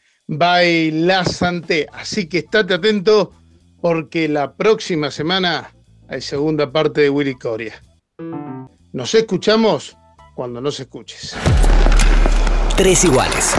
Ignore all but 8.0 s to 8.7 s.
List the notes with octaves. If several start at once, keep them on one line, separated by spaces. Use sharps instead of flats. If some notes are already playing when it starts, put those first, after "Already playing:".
E3
D3
C3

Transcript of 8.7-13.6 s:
Nos escuchamos cuando nos escuches. Tres iguales.